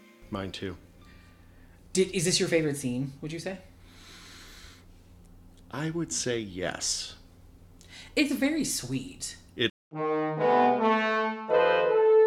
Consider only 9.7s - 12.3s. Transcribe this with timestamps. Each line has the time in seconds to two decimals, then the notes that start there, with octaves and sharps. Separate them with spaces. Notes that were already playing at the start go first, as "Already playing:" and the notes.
9.93 D#3
10.38 C3 G#3 A3 B3
10.79 A3
11.49 D#2 F3 A4 B4 C5 D#5
11.89 A4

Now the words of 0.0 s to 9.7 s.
Mine too. Did is this your favorite scene? Would you say? I would say yes. It's very sweet. It